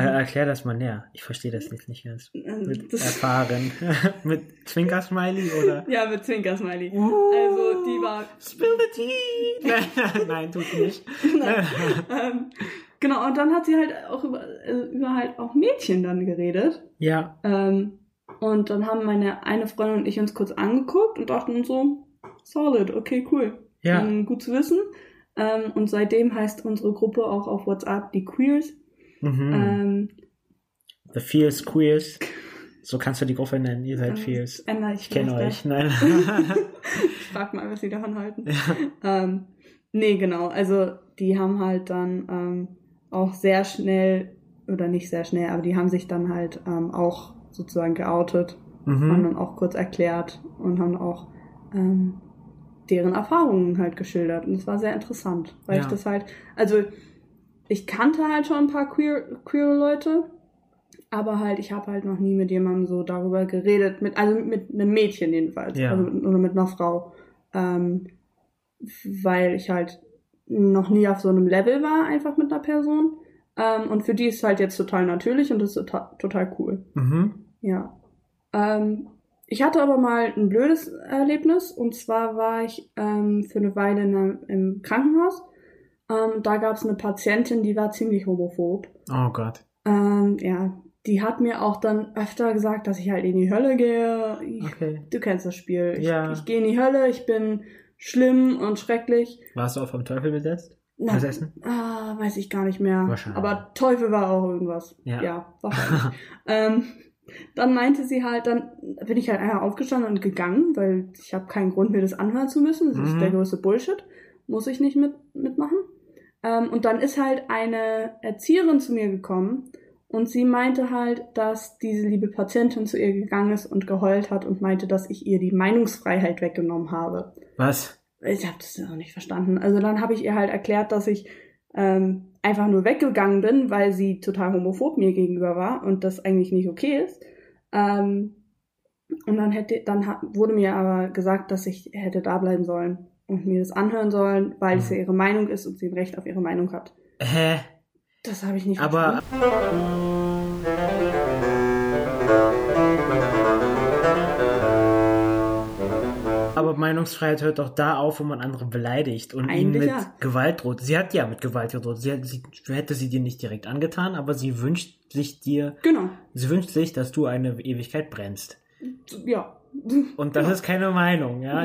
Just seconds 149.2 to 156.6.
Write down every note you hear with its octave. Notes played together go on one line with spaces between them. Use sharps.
C4
B3
A3
G3
F3
E3
F3
G3
F3
D3
C3
B2
D3
C3
B2
A2
B2
D3
E3
D3
C3
B2
A2
A2
B2
C3
D3
E3
F3
D3
B2
G2
A2
G2
A2
B2
A2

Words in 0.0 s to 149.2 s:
Er, erklär das mal näher. Ich verstehe das nicht, nicht ganz. Ähm, Mit erfahren. Mit Zwinker-Smiley oder? ja, mit Zwinker-Smiley. Uh. Also die war Spill the tea! Nein, nein, tut nicht. ähm, genau, und dann hat sie halt auch über, äh, über halt auch Mädchen dann geredet. Ja. Ähm, und dann haben meine eine Freundin und ich uns kurz angeguckt und dachten uns so, solid, okay, cool. Ja. Ähm, gut zu wissen. Ähm, und seitdem heißt unsere Gruppe auch auf WhatsApp die Queers. Mhm. Ähm, The Fierce Queers. So kannst du die Gruppe nennen. Ihr seid Fierce. ändere ich Ich kenne euch. Nein. Ich frag mal, was sie davon halten. Ähm, nee, genau. Also die haben halt dann ähm, auch sehr schnell, oder nicht sehr schnell, aber die haben sich dann halt ähm, auch sozusagen geoutet, haben mhm. dann auch kurz erklärt und haben auch ähm, deren Erfahrungen halt geschildert. Und es war sehr interessant, weil Ja. ich das halt, also ich kannte halt schon ein paar queer, queer Leute, aber halt, ich habe halt noch nie mit jemandem so darüber geredet, mit, also mit einem Mädchen jedenfalls, Ja. also mit, oder mit einer Frau, ähm, weil ich halt noch nie auf so einem Level war, einfach mit einer Person. Ähm, und für die ist es halt jetzt total natürlich und das ist total, total cool. Mhm. Ja. Ähm, ich hatte aber mal ein blödes Erlebnis und zwar war ich ähm, für eine Weile in im Krankenhaus. Ähm, da gab es eine Patientin, die war ziemlich homophob. Oh Gott. Ähm, ja, die hat mir auch dann öfter gesagt, dass ich halt in die Hölle gehe. Ich, Okay. Du kennst das Spiel. Ich, Ja. ich gehe in die Hölle, ich bin schlimm und schrecklich. Warst du auch vom Teufel besetzt? Na, Besessen? Ah, weiß ich gar nicht mehr. Wahrscheinlich. Aber Teufel war auch irgendwas. Ja. Ja, wahrscheinlich. ähm, dann meinte sie halt, dann bin ich halt einfach aufgestanden und gegangen, weil ich habe keinen Grund, mir das anhören zu müssen. Das Mhm. ist der größte Bullshit. Muss ich nicht mit, mitmachen. Ähm, und dann ist halt eine Erzieherin zu mir gekommen und sie meinte halt, dass diese liebe Patientin zu ihr gegangen ist und geheult hat und meinte, dass ich ihr die Meinungsfreiheit weggenommen habe Was? ich habe das noch nicht verstanden. Also dann habe ich ihr halt erklärt, dass ich ähm, einfach nur weggegangen bin, weil sie total homophob mir gegenüber war und das eigentlich nicht okay ist. Ähm, und dann hätte, dann hat, wurde mir aber gesagt, dass ich hätte da bleiben sollen und mir das anhören sollen, weil es ja ihre Meinung ist und sie ein Recht auf ihre Meinung hat. Hä? Das habe ich nicht Aber, verstanden.